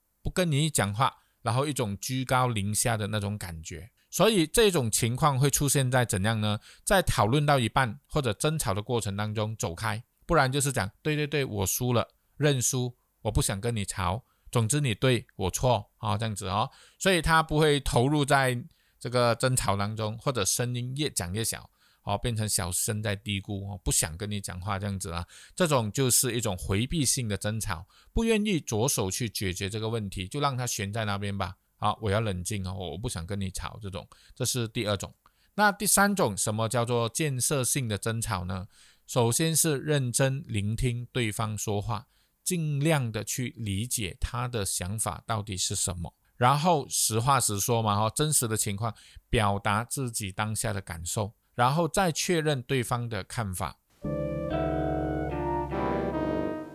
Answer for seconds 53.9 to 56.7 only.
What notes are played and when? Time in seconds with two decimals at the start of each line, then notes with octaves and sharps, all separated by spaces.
54.04 C#2 D3 E3 G#3 C5 D5
54.50 G1 C#2 D#3 D#4 E5 F#5
55.31 B1 F3 D4 F4 A#5
55.71 A#1 B2 E3 G3 E4
56.13 G1 F2 D#4